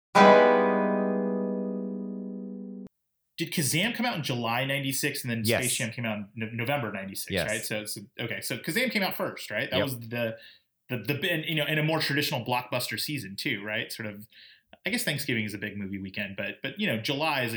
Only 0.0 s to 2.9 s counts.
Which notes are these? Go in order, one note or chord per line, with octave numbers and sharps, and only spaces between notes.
G3 G#3 B3 D#4 E4 B4